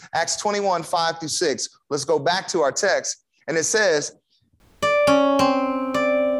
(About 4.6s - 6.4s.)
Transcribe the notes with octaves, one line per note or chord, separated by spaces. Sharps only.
D5
C#4
C4
D5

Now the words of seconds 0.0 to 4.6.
Acts 21, 5 through 6. Let's go back to our text. And it says,